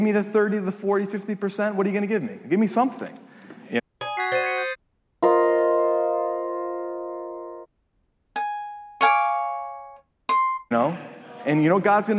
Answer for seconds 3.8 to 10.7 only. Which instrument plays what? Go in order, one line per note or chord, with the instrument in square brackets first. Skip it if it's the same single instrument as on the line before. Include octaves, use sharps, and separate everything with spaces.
[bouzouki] G#5 [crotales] D#6
[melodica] F#4 [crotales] G#6 B6 C7
[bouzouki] C5 [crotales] A6 D#7
[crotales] G#6 B6 C#7
G6
[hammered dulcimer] F4 A#4 C5 D#5
[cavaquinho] G#5
C#5 F5 G#5 D6
C6